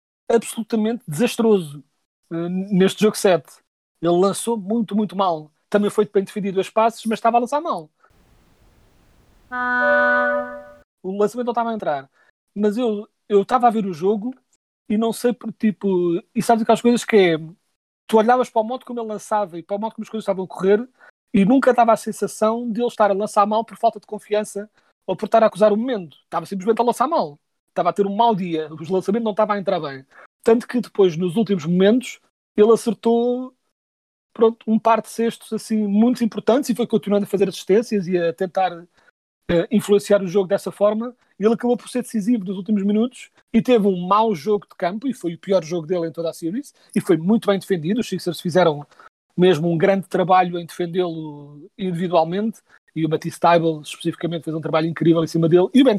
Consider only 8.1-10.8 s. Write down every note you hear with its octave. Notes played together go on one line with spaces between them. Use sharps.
B3
D5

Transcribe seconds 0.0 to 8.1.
absolutamente desastroso eh, neste jogo 7. Ele lançou muito, muito mal. Também foi bem defendido as passes, mas estava a lançar mal.